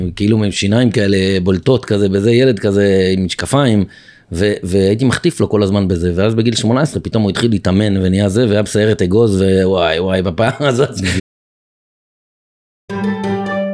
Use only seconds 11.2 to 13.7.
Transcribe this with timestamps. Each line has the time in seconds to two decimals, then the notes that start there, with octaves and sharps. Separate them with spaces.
12.90 G3
13.04 A4
13.24 G3
13.46 D5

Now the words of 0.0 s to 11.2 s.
כאילו עם שיניים כאלה בולטות כזה וזה, ילד כזה עם משקפיים. ו- והייתי מחטיף לו כל הזמן בזה ואז בגיל 18 פתאום הוא התחיל להתאמן ונהיה זה והיה בסיירת אגוז ווואי וואי בפעם הזאת זה-